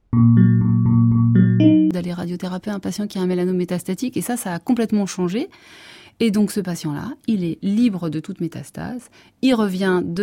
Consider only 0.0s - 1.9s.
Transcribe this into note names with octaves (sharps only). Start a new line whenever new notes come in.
A#2
F#3
A#2
A#2
A#2
F#3
D#4